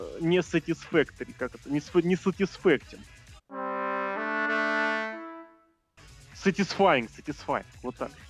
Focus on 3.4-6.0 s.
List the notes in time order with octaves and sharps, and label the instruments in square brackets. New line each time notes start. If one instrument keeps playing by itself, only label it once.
[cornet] G3 [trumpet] C4
[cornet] A3 [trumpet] D4
[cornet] A3
[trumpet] E4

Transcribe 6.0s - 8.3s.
Satisfying, satisfying, вот так.